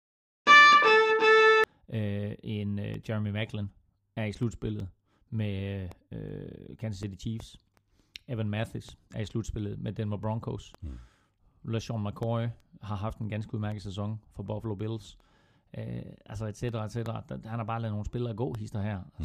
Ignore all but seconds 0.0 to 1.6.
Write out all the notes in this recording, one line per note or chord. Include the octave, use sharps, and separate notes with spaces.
D5
A4
A4